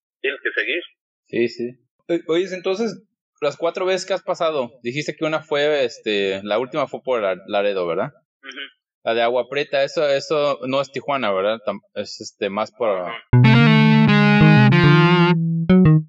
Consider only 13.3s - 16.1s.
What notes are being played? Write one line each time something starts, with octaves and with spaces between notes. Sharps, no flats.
B2
C3 A3
A#3
D3
D#3 A3
D3
D#3
D3
D#3
D3 G#3
D#3
C3
D3 F3
D3
D#3
E3
F#3
D#3